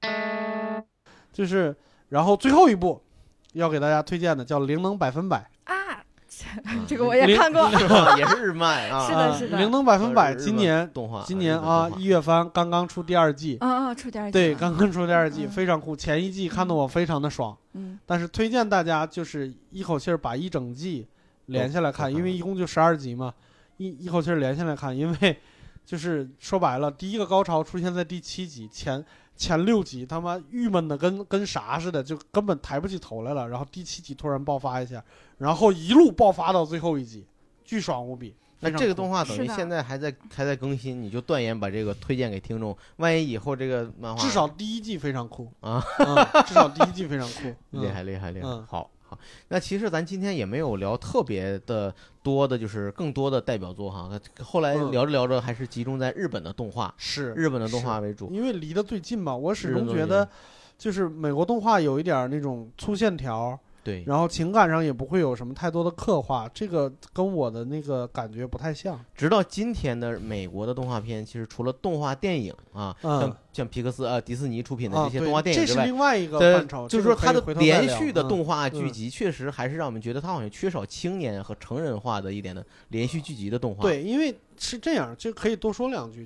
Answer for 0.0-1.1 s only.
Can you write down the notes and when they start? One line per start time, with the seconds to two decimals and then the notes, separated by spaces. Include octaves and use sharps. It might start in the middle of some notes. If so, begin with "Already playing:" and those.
0.04 G#3 A3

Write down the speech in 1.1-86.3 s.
就是，然后最后一部要给大家推荐的叫《灵能百分百啊，嗯这个我也看过。也是日漫啊， 是的啊是的灵能百分百》今年动画，今年啊一月番刚刚出第二季，啊啊，出第二季对，刚刚出第二季，嗯非常酷。前一季看的我非常的爽，嗯但是推荐大家就是一口气儿把一整季连下来看，因为一共就十二集嘛，一一口气连下来看，因为就是说白了，第一个高潮出现在第七集，前前六集他妈郁闷的跟跟啥似的，就根本抬不起头来了，然后第七集突然爆发一下，然后一路爆发到最后一集，巨爽无比。那这个动画等于现在还在还在更新，你就断言把这个推荐给听众，万一以后这个漫画至少第一季非常酷啊嗯，至少第一季非常酷， 嗯厉害厉害厉害，嗯好好。那其实咱今天也没有聊特别的多的，就是更多的代表作哈。那后来嗯聊着聊着，还是集中在日本的动画，是日本的动画为主。因为离得最近嘛，我始终觉得，就是美国动画有一点儿那种粗线条，对，然后情感上也不会有什么太多的刻画，这个跟我的那个感觉不太像。直到今天的美国的动画片，其实除了动画电影啊，嗯像像皮克斯啊、迪士尼出品的啊，这些动画电影之外，这是另外一个范畴，就是说它的连续的嗯动画剧嗯集，确实还是让我们觉得它好像缺少青年和成人化的一点的连续剧集的动画。，对，因为是这样，就可以多说两句。